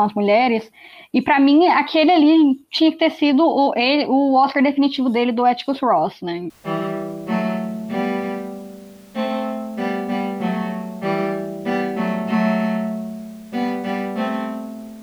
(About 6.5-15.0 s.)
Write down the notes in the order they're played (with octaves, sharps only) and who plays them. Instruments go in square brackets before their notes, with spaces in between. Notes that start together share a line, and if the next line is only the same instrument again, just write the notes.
[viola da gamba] E3 G3
F#3 A3
G3 B3
A3 C4
G3 B3
G3 B3
F#3 A3
E3 G3
G3 B3
F#3 A3
F#3 A3
G3 B3
G3 B3
A3 C4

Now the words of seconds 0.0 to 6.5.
as Mulheres. E para mim, aquele ali tinha que ter sido o, ele, o Oscar definitivo dele do Atticus Ross, né?